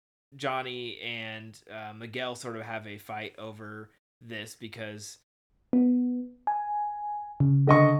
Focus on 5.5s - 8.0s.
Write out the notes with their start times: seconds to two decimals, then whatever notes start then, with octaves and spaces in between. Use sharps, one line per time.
5.73 B3
6.47 G#5
7.40 C#3
7.67 D3 D#5 C#6